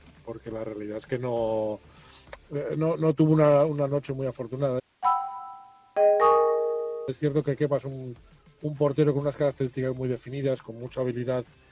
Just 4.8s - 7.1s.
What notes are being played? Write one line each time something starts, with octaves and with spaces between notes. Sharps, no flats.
F#5 G5 B5 E6
G#4 D#5 G5
A#4 G#5 C#6 D#6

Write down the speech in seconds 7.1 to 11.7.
Es cierto que Kepa es un, un, portero con unas características muy definidas, con mucha habilidad